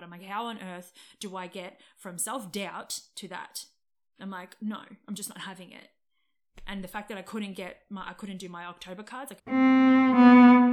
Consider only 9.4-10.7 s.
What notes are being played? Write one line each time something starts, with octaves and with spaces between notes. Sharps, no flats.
C4
B3